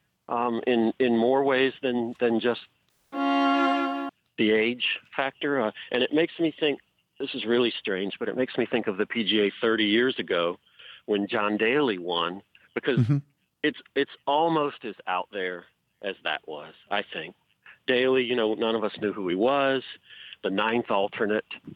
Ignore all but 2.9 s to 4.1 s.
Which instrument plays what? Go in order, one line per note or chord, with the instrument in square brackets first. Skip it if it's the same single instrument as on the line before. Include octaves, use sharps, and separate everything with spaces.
[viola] C#4 F4